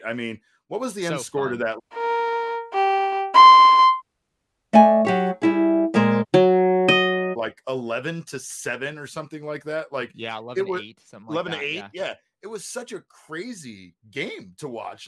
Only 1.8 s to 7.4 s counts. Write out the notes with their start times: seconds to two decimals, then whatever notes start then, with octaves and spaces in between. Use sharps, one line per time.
1.94 A#4
2.73 G4
3.34 C6
4.73 A3 D5 D#5 G#5
5.05 F#3 G4 C#5
5.42 G3 E4 G#4
5.94 A#2 G#3 G#4 A#4 C5
6.34 F#3
6.88 D#5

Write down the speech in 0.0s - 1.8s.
I mean, what was the so end score fun. to that?